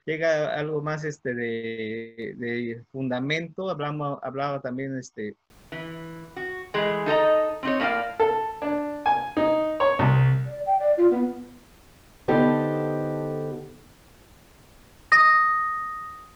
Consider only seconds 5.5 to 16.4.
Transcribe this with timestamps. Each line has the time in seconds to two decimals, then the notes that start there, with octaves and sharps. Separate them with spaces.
5.72 E3
6.36 F#4
6.74 E3 G#3 A3 G#4
7.06 D#4 A4 D#5 A#5
7.63 C4 D#4 C#5
7.80 A2 A#3 E4 D5 F5
8.20 A4
8.62 D4
9.06 G#5
9.37 D#4
9.80 C#5
9.99 C2
10.47 D5
10.66 G5
10.79 D5
10.97 F4
11.11 B3
12.28 D3 B3 D#4 G4 A4 C5
15.12 D#6 A#6